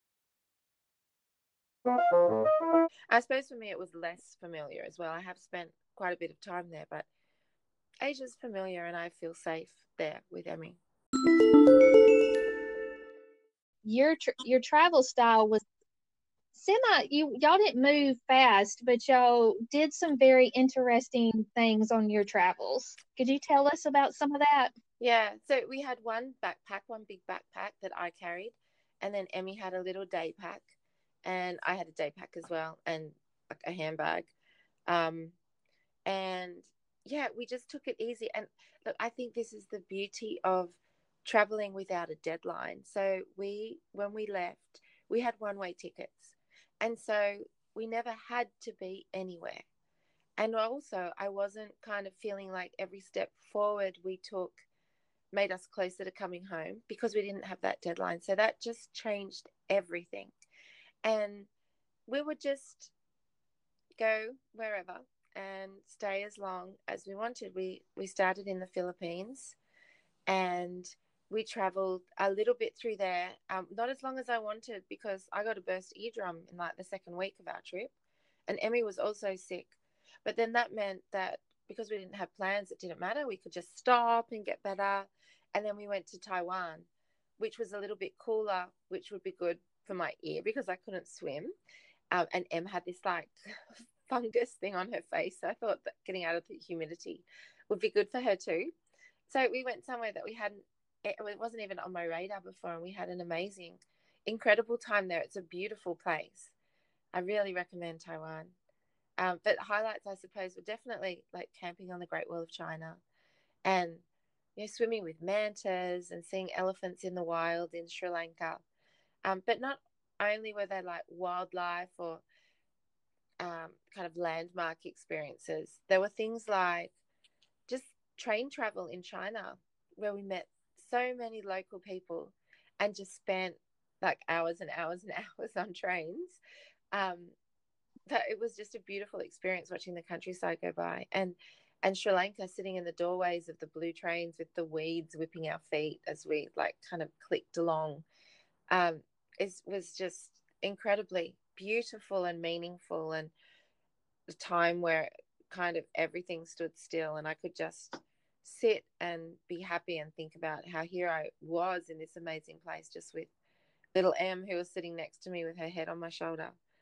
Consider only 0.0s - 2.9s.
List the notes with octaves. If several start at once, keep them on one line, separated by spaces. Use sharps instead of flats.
B3
F5
F3
A2
D#5
E4
E4